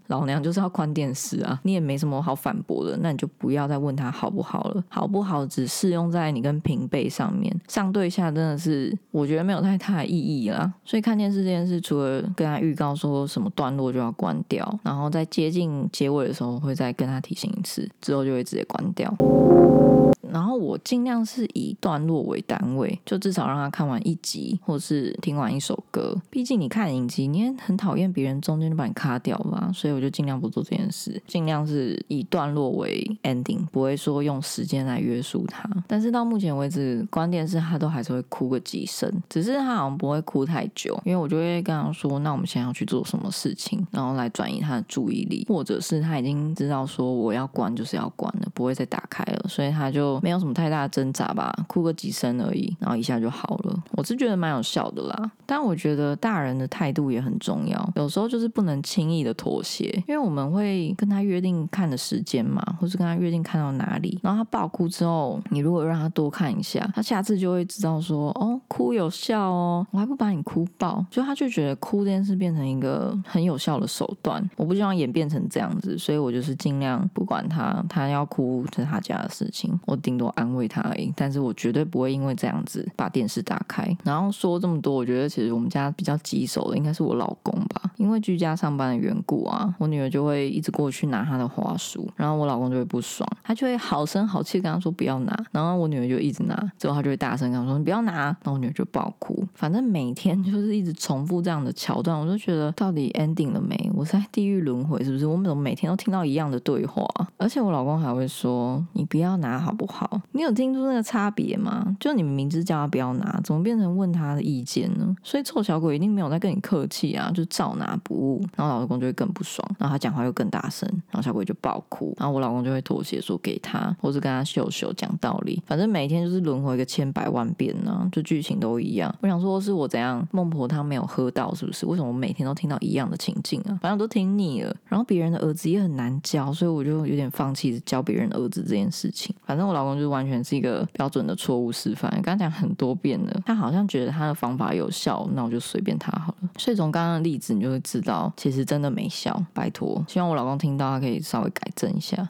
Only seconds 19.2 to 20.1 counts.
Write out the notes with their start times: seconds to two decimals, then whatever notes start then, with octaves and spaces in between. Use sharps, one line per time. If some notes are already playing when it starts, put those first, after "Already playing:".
Already playing: D#2 C#3 F#3 C4
19.46 F4